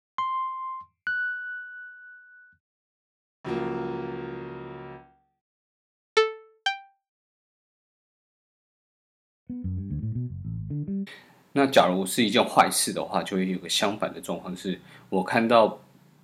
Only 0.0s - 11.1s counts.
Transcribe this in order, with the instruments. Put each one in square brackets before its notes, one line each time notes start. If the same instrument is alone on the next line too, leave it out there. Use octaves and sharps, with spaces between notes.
[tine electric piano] C6
F#6
[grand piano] C#2 F3 F#3 A#3
[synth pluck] A4
G5
[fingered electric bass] B3
F#2
G2
D2
A2
B2
F#1
A1
G#1
D3
G3